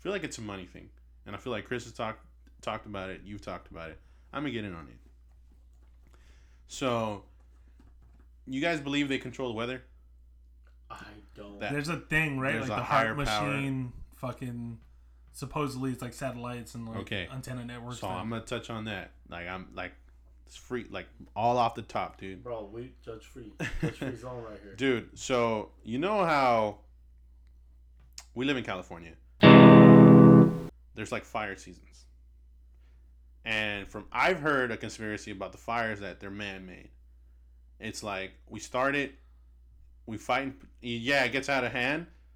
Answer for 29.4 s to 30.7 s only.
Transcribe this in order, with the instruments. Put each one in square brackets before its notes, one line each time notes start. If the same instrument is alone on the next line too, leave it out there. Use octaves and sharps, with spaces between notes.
[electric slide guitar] C3 E3 G#3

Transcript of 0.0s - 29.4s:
feel like it's a money thing, and I feel like Chris has talked talked about it. You've talked about it. I'm gonna get in on it. So, you guys believe they control the weather? I don't. That- There's a thing, right? Like a the higher heart power. machine, fucking. Supposedly, it's like satellites and like Okay. antenna networks. So that- I'm gonna touch on that. Like I'm like, it's free, like all off the top, dude. Bro, we judge free. Judge free zone right here. Dude, so you know how we live in California.